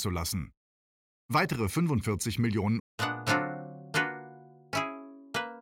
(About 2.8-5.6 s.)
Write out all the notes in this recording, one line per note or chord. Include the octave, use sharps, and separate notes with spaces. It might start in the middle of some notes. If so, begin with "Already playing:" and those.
A#2 G#3 B3 D4 F#5
D3 F#3 C4 D4 F4 F#4
A#3 D4 F4 F#4 B4
C#4 E4 G#4
A#3 B4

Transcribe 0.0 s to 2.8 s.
zu lassen. Weitere 45 Millionen